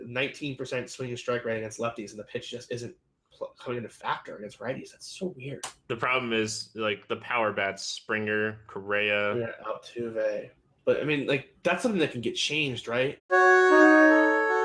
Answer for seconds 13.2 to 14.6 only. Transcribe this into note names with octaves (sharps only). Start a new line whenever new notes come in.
F#4 C#5
D#4
A4
F#4